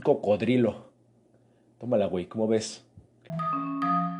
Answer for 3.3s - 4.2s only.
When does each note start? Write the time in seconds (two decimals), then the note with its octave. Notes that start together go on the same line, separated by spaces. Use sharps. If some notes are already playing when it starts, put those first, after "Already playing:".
Already playing: E3
3.39 D#6
3.53 C#4
3.82 F3 D#6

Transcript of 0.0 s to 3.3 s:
cocodrilo. Tómala, güey, ¿cómo ves? El